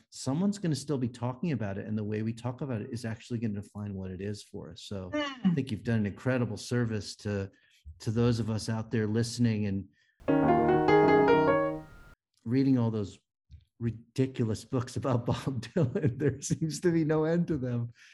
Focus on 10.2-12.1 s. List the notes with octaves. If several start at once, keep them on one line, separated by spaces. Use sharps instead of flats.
D#3 C#4
D#2
F4
D#3
D#3 F#4
D#3 G#4
F#2
G#4
F#2
D#3 A#4
D#3 C#5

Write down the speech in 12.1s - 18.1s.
reading all those ridiculous books about Bob Dylan. There seems to be no end to them.